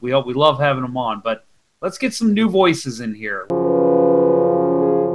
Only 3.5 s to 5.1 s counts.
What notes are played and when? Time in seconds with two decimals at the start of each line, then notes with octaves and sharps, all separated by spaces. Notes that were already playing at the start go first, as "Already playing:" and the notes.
Already playing: F#2 C#3 F3
3.65 B4
4.79 G#4